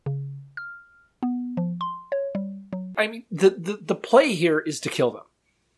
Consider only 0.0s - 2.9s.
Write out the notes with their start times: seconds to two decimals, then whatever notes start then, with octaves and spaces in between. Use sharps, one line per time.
0.06 C#3
0.57 F6
1.23 B3
1.57 F3
1.81 C6
2.12 C#5
2.35 G3
2.73 F#3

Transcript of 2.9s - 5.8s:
I mean, the, the, the play here is to kill them.